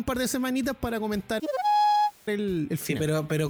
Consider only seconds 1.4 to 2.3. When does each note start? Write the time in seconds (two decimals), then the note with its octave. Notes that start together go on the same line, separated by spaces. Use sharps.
1.42 D#4
1.47 D5
1.52 C5
1.58 F#5
1.63 G#5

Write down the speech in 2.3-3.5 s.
el, el Sí, pero, pero